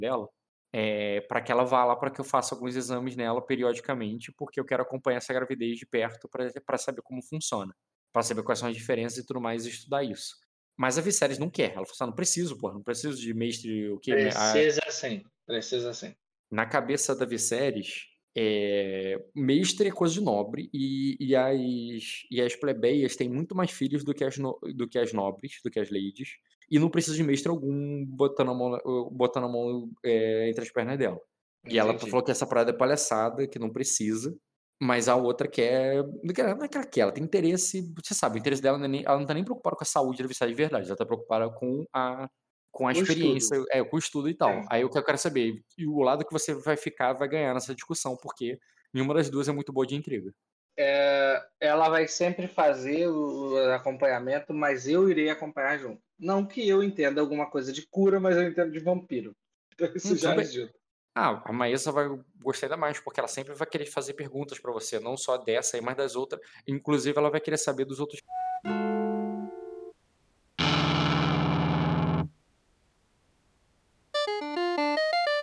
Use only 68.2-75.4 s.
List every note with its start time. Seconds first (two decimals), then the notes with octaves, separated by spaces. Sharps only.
68.29 F#5
68.65 G#3 F4 F#4 A4
70.60 E2 D3
74.15 D5
74.27 G#4
74.41 D4
74.56 F4
74.77 D4
74.97 D#5
75.12 F5
75.26 D5